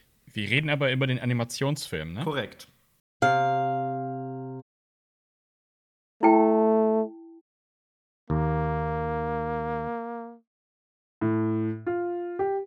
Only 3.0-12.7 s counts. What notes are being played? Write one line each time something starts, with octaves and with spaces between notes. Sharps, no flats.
C3 F5
A3 E4 G5 A5
D#2 A#3
A2
F4
G4